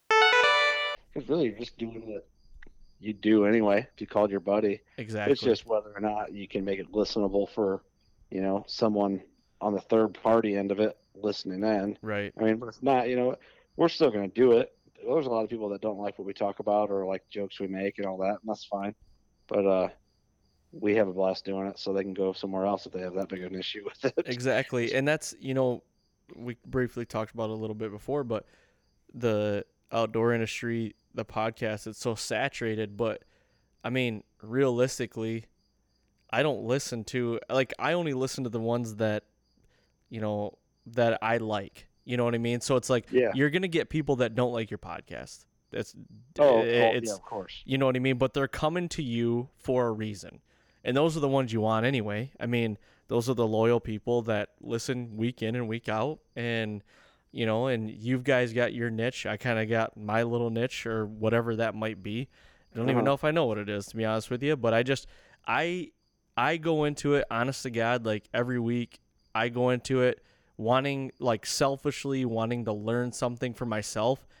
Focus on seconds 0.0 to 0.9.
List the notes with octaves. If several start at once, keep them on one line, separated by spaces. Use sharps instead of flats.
A4
F#5
B4
D5